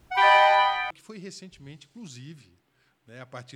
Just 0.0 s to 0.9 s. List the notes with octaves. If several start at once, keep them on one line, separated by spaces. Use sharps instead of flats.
D#5 F#5 G5 A5 B5